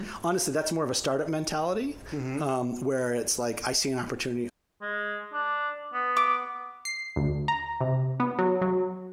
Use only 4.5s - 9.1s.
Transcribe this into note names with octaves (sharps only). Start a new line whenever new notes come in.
G#3
D4
B3
D6
C7
D2
A#5
C3
B3
F#3
F#3